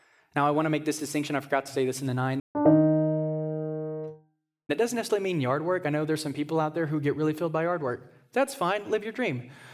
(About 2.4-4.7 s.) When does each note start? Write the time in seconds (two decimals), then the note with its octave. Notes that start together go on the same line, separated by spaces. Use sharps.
2.55 D4
2.65 D#3 D#4